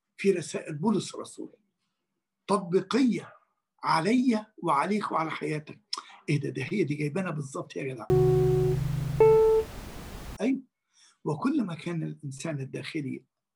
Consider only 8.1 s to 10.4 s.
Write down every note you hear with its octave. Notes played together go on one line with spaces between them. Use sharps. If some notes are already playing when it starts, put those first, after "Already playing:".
Already playing: C2 C3 D#3 F#4
A4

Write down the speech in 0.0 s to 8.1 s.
في رسائل بولس الرسول تطبيقية عليا وعليك وعلى حياتك. إيه ده؟ ده هي دي جايبانا بالظبط يا جدع.